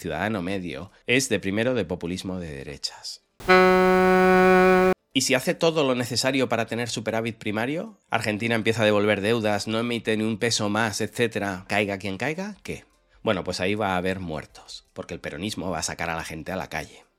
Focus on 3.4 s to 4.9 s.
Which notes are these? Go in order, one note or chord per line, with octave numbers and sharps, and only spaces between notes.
F#3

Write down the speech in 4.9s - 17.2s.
¿Y si hace todo lo necesario para tener superávit primario? Argentina empieza a devolver deudas, no emite ni un peso más, etcétera, caiga quien caiga, ¿qué? Bueno, pues ahí va a haber muertos, porque el peronismo va a sacar a la gente a la calle.